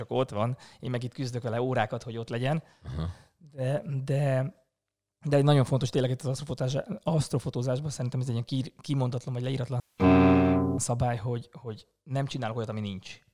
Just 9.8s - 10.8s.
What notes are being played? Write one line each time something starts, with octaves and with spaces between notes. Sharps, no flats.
F#2 C3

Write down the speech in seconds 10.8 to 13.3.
szabály, hogy, hogy nem csinálok olyat, ami nincs.